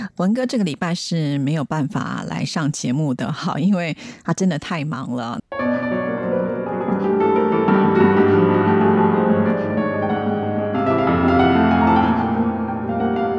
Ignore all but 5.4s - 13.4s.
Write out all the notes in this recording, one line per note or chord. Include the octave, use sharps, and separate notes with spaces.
C#5
B2 D5
B2
D5
F#3 C#5
A#3
C5
F#3
B4
F#3
A#4
F#3
G#4
F#3
G#4
G2 G4
A3 G4
E3 A4
A3 A#4
E3 A4
G2
G4
G2
F#4
G2
G#2 G4
F3
G#2
F#4
A3 G4
A3 G#4
F3 G#4
G#2 C5
G#2 C#5
G#2 D5
D#3
D5
G#2 C#5
G#3
G5
G#2 F#5
G#2
G#3
G#3
C3 F5
E3 E5
F5
F2
C3
F5
E3 F#5
A3
A3 G#5
A#5
E3 A5
G5
A#2 G#5
A#3
A#3 G5
A#2
A#2 G5
G3
F5
A#3 F#5
A#3 F5